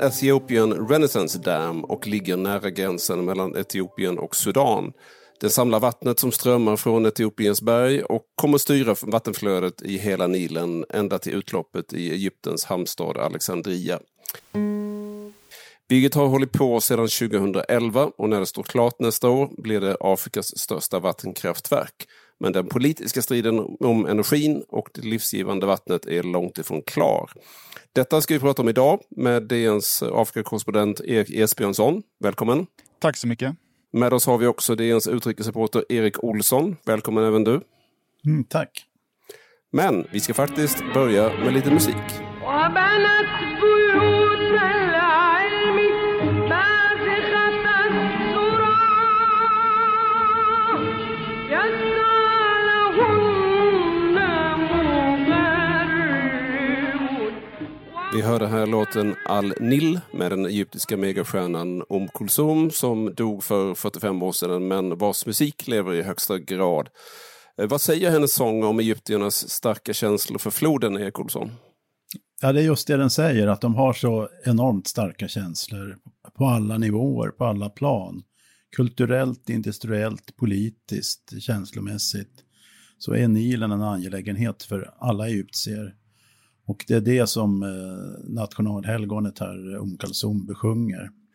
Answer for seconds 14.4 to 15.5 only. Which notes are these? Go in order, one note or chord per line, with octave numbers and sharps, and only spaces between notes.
G#3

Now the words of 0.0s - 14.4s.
Ethiopian Renaissance Dam och ligger nära gränsen mellan Etiopien och Sudan. Den samlar vattnet som strömmar från Etiopiens berg och kommer styra vattenflödet i hela Nilen ända till utloppet i Egyptens hamnstad Alexandria.